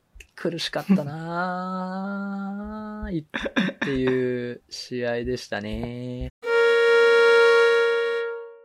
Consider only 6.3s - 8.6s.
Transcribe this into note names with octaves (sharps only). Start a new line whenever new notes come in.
A#4 C#5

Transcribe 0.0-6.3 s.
苦しかったなっていう試合でしたね。